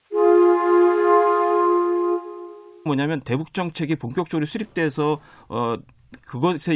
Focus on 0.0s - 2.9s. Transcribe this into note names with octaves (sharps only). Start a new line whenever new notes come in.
F4 G#4